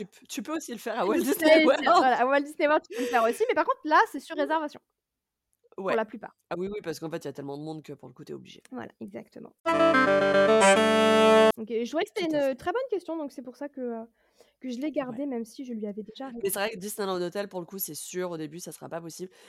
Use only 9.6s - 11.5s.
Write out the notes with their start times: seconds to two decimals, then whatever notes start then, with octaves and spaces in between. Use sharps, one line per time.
9.66 G2 D3 E4
9.79 E4
9.93 C4
10.06 G3
10.20 G3
10.34 G3
10.48 A3
10.61 G3
10.74 G2 D3 A3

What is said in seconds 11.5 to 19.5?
Donc je trouvais que Tout c'était à une, fait. très bonne question, donc c'est pour ça que, que je l'ai Ouais. gardée, même si je lui avais déjà Mais c'est vrai que Disneyland Hotel, pour le coup, c'est sûr, au début, ça sera pas possible.